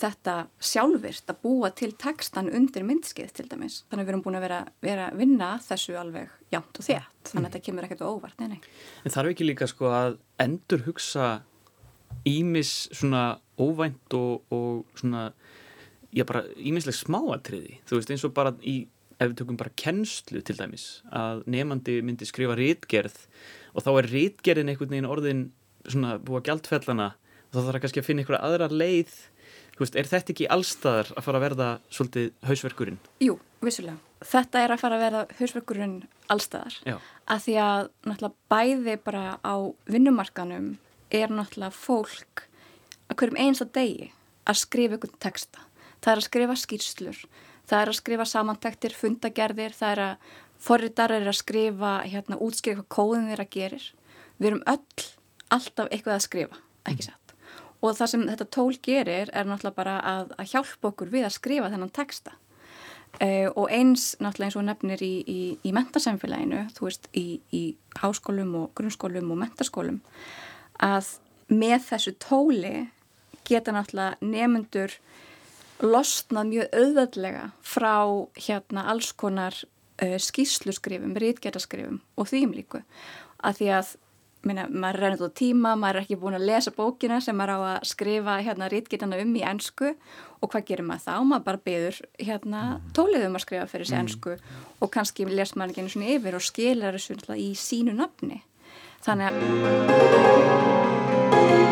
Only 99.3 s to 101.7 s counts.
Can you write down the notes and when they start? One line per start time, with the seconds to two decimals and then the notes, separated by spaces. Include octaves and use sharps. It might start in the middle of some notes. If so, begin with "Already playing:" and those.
Already playing: A#2 G#3 C4
99.41 A#2
99.64 G#3 C4
99.88 C#3 G#4 C5
100.00 G4 A#4
100.12 G3 A#3 A#4 C#5
100.24 G#4 C5
100.36 C#3
100.60 G3 A#3
100.84 C3
101.08 G3 C4
101.32 C3 F4 G#4
101.49 F4
101.56 G3